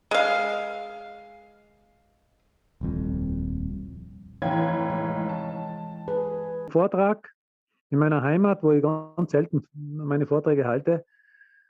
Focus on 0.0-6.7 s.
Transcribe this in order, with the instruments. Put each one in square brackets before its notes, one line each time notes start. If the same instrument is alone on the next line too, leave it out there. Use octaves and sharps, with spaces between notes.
[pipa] G#3 F5
[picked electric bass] D#1 C2 F2
[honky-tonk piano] F1 A2 G#6 [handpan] E3 [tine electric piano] C#5 F5 G5
[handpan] G#3
[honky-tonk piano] A5
[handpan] G#4 [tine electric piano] B4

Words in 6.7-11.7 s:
Vortrag in meiner Heimat, wo ich ganz selten meine Vorträge halte,